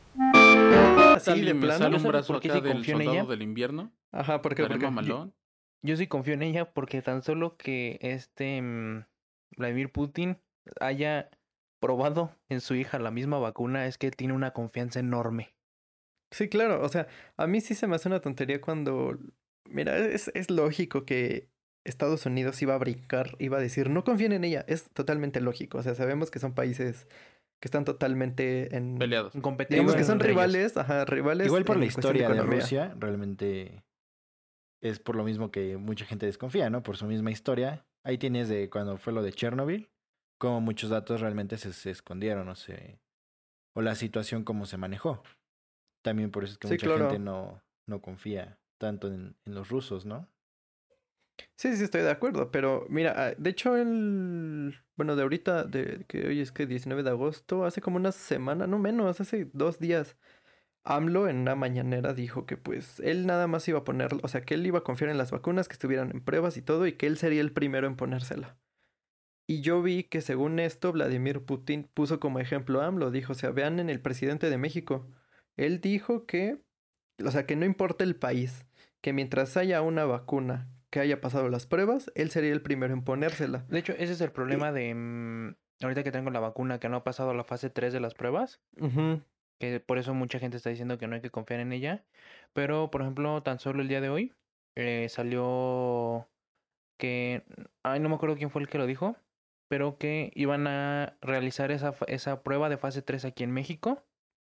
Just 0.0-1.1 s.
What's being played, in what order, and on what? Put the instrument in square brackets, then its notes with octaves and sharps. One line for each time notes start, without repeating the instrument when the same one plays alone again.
[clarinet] C4
[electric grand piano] A3 C4 E4 [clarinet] D6
[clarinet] A4
[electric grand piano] D#2 G3 A#3
F#4
[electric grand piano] D4 F4 D#5 [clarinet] D#6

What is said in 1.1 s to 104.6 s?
así de plano. sale un ¿Sabes brazo por qué acá sí del soldado ella? del invierno. Ajá, porque, porque mamalón. Yo sí confío en ella porque tan solo que este mm, Vladimir Putin haya probado en su hija la misma vacuna es que tiene una confianza enorme. Sí, claro, o sea, a mí sí se me hace una tontería cuando, mira, es, es lógico que Estados Unidos iba a brincar, iba a decir, no confíen en ella, es totalmente lógico, o sea, sabemos que son países que están totalmente en... Peleados. Competiendo Digamos que son ellos. rivales, ajá, rivales. Igual por en la historia de. Rusia, realmente es por lo mismo que mucha gente desconfía, ¿no? Por su misma historia. Ahí tienes de cuando fue lo de Chernobyl, como muchos datos realmente se, se escondieron, o se, o la situación como se manejó. También por eso es que Sí, mucha claro. gente no, no confía tanto en, en los rusos, ¿no? Sí, sí, estoy de acuerdo, pero mira, ah, de hecho el, bueno, de ahorita, de que hoy es que 19 de agosto, hace como una semana, no menos, hace dos días, AMLO en una mañanera dijo que pues él nada más iba a poner, o sea, que él iba a confiar en las vacunas, que estuvieran en pruebas y todo, y que él sería el primero en ponérsela. Y yo vi que según esto, Vladimir Putin puso como ejemplo a AMLO, dijo, o sea, vean en el presidente de México, él dijo que, o sea, que no importa el país, que mientras haya una vacuna que haya pasado las pruebas, él sería el primero en ponérsela. De hecho, ese es el problema de mm, ahorita que tengo la vacuna que no ha pasado la fase 3 de las pruebas, que por eso mucha gente está diciendo que no hay que confiar en ella. Pero, por ejemplo, tan solo el día de hoy eh, salió que, ay, no me acuerdo quién fue el que lo dijo, pero que iban a realizar esa, esa prueba de fase 3 aquí en México